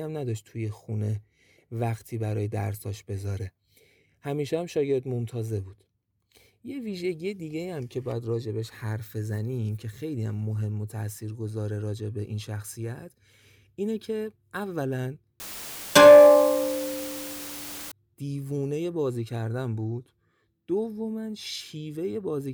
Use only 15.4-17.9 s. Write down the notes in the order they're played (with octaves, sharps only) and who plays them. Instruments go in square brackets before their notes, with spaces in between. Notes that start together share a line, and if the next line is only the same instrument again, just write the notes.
[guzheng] D4 C5 G#5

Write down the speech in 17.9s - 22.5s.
دیوونه بازی کردن بود دوما شیوه بازی